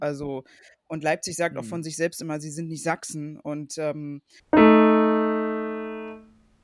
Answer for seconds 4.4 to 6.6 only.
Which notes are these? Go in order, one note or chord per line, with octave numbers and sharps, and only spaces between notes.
A3 D#4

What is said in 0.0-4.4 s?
Also und Leipzig sagt mhm. auch von sich selbst immer, sie sind nicht Sachsen und ähm,